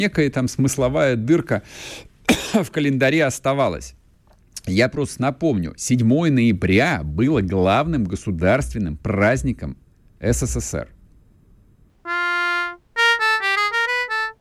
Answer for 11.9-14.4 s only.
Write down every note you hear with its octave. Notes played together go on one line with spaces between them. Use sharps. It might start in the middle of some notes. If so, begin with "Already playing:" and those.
F4
A#4
A4
G4
G#4
A#4
B4
A4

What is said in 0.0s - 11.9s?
некая там смысловая дырка в календаре оставалась. Я просто напомню, 7 ноября было главным государственным праздником СССР.